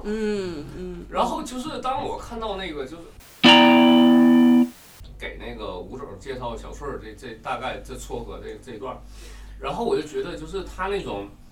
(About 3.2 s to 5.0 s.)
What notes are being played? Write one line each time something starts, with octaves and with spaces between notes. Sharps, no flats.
B3 E4 D5 F5 G5 A#5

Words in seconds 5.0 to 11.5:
给那个吴总介绍小顺儿这这大概这撮合这这一段，然后我就觉得就是他那种